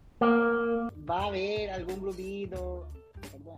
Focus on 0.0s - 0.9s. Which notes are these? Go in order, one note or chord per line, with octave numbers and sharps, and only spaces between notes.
A#3